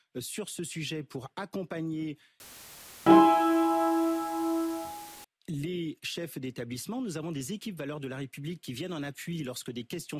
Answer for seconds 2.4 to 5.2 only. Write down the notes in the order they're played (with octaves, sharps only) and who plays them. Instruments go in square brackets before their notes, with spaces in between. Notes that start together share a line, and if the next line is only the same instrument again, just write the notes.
[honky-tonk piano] E4 [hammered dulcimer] G#5 C6